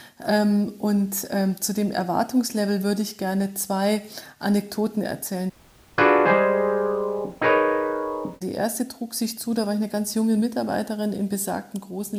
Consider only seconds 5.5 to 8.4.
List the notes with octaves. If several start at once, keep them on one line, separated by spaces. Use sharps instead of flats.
D4 F4 F#4 G#4 A4 B4
G3 G#3 G#4 C5
D#4 G#4 A#4 B4 C#5 D#5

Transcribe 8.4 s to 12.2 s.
Die erste trug sich zu, da war ich eine ganz junge Mitarbeiterin im besagten großen